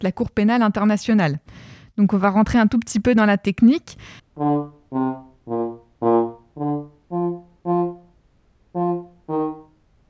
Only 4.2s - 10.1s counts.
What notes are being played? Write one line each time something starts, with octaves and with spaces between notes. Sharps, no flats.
D3
C3
A#2
A#2
D3
F3
F3
F3
D#3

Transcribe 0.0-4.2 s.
la Cour pénale internationale. Donc on va rentrer un tout petit peu dans la technique.